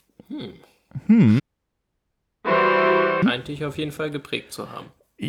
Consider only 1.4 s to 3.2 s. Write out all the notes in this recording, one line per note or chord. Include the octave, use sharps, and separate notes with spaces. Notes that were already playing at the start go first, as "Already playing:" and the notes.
E3 G3 F#4 C5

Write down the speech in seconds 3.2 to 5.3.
Scheint dich auf jeden Fall geprägt zu haben.